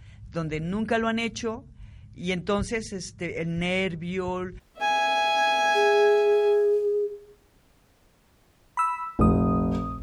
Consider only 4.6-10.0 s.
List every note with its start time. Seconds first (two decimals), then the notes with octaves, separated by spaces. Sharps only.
4.79 E5 G#5
5.75 G#4
8.77 B5 E6
9.19 F1 A#1 D#6